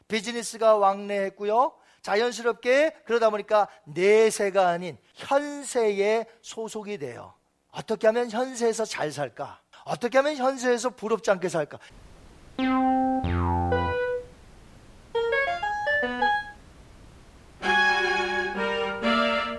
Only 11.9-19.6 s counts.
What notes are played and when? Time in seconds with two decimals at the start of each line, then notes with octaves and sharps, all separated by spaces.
12.59 C4
13.24 F2
13.72 B4
15.15 A#4
15.32 C#5
15.47 F5
15.63 G#5
15.87 D5
16.02 B3
16.22 G#5
17.62 G3 F#4 G#5
18.54 G3 A#4
19.02 A#3 D5 E5 F5